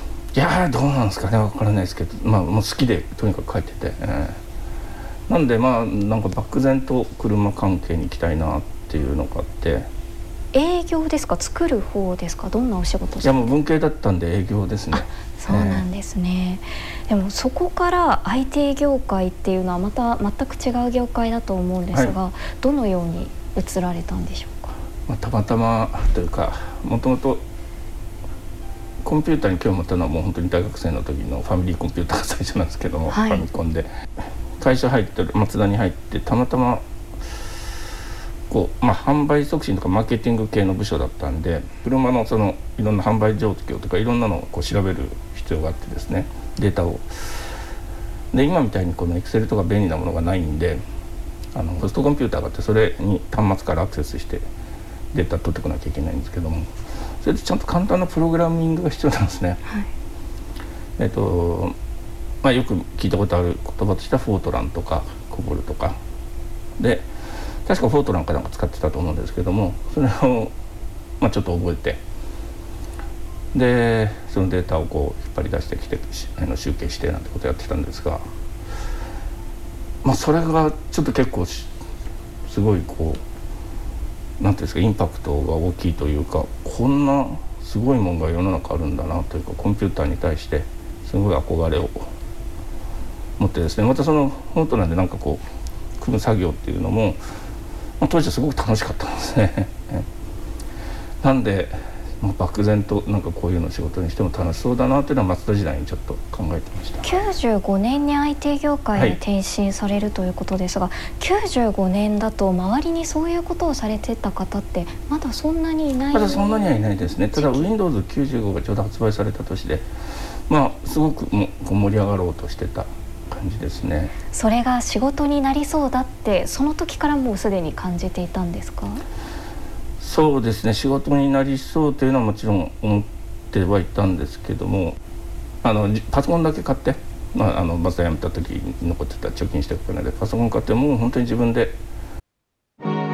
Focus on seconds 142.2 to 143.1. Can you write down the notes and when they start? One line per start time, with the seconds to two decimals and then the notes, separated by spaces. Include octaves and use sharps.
142.81 D#3 G#3 C#4 F#4 A#4